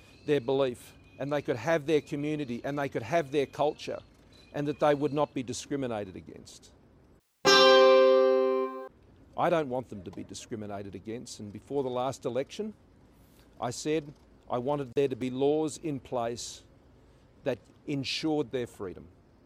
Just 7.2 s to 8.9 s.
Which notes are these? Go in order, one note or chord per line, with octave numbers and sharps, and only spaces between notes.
C4 G4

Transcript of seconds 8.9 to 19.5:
I don't want them to be discriminated against and before the last election I said I wanted there to be laws in place that ensured their freedom